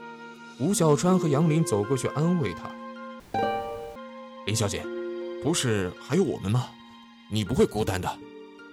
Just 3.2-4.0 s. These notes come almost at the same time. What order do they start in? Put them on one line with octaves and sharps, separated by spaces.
G5 A#4 D5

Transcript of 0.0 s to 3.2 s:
吴小川和杨林走过去安慰他